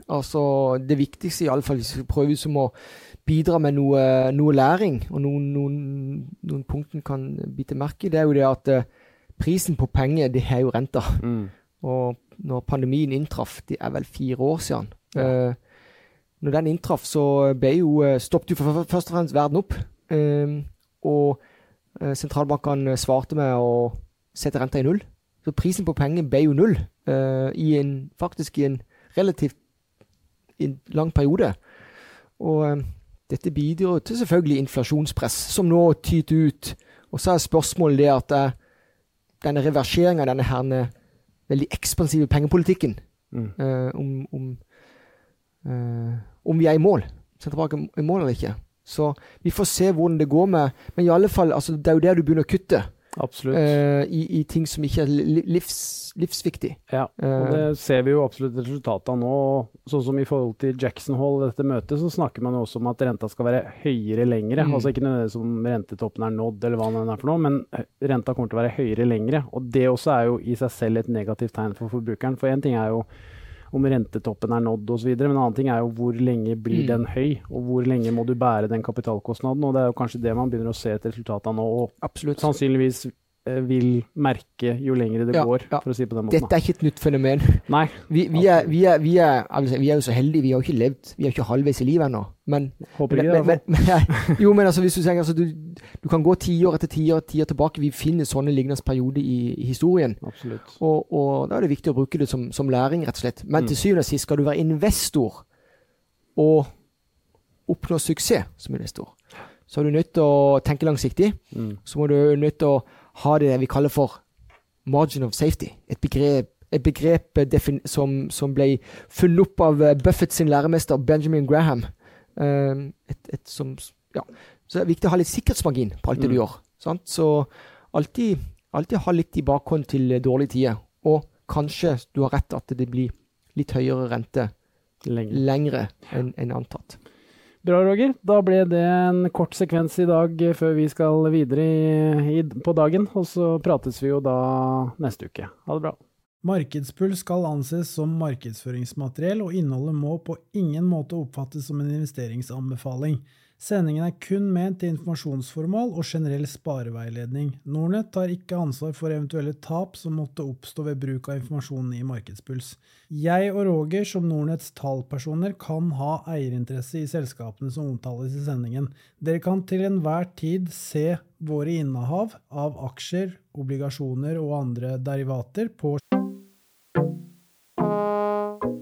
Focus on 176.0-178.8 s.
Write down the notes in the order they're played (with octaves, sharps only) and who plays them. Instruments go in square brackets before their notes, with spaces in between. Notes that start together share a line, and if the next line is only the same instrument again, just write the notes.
[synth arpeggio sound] G3 C4 G4 C5
D3 F3 B3 F4
[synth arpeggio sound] D3 F3 B3 F4 [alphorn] G#3
[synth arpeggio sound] B2 B3 D#4 G#4 C5